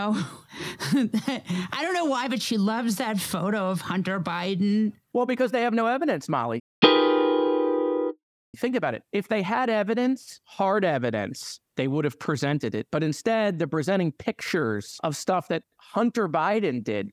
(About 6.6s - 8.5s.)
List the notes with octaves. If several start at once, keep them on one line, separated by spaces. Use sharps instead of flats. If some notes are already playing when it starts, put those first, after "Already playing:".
D#4 F4 G4 G#4 A#4 B4